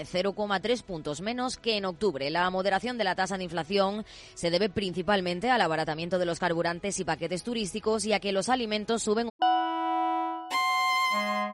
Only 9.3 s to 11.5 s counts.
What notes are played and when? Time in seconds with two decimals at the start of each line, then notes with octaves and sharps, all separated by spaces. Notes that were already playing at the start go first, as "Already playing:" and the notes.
9.42 E4 F#5
10.51 C6
11.13 G#3